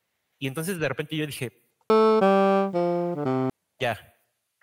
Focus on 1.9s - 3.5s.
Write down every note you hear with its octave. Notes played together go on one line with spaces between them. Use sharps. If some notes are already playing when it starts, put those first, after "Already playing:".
Already playing: A3
G3
F3
D3
C3